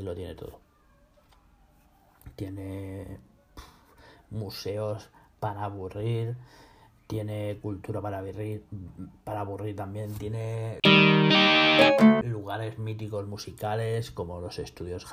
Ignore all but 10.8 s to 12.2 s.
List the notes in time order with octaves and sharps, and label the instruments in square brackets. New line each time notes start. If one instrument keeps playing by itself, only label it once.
[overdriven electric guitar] D#3 [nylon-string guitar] G3
[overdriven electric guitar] D#4 G4
[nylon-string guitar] C#5 G#5
D2 A3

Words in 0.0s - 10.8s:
lo tiene todo. Tiene museos para aburrir tiene cultura para aburrir, para aburrir también, tiene